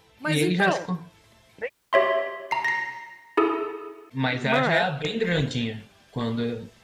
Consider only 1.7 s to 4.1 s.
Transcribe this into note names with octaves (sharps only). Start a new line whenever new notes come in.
G4 C#5 E5 C6
A#5 C7
A#6 C7
E4 G#4 A4